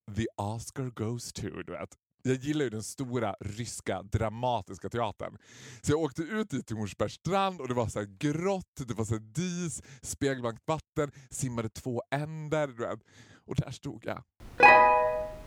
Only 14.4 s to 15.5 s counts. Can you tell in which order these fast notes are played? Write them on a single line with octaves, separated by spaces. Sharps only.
B4 G#5 B5 D#5